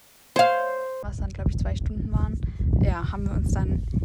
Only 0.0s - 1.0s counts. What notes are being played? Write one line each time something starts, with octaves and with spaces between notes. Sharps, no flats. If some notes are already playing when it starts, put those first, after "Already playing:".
C5 C#5 F5